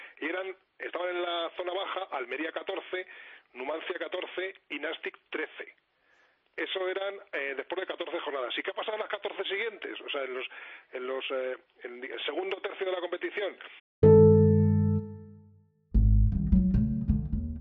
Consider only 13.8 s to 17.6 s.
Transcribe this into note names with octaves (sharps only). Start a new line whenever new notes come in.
G2 D#3 G#3 A4
G#1
C2 D#3
F#3 F4
C#3 A3
D3 E3
D#2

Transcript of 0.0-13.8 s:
Y eran, estaban en la zona baja Almería 14, Numancia 14 y Nastic 13. Eso eran eh, después de 14 jornadas. ¿Y qué ha pasado en las 14 siguientes? O sea, en los, en los eh, el segundo tercio de la competición.